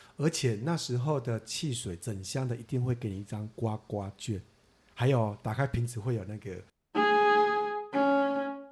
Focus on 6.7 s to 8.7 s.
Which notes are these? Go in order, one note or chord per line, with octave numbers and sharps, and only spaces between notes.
G#4
C#4